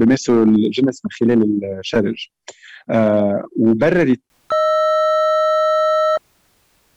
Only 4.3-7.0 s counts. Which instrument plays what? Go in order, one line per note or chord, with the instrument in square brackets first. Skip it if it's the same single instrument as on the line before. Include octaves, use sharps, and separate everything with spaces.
[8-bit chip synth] D#5 E6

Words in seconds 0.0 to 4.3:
بيمارسوا الجنس من خلال الشرج. وبررت